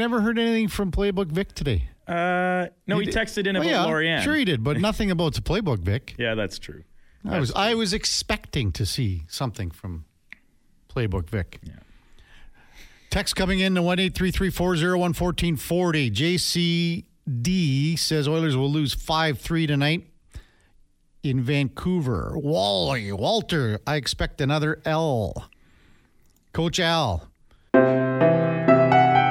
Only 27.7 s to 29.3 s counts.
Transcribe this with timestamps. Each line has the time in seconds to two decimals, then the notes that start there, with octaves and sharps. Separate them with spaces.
27.74 C3 C5
28.21 E3
28.68 C3 E5
28.92 F#5
29.15 G5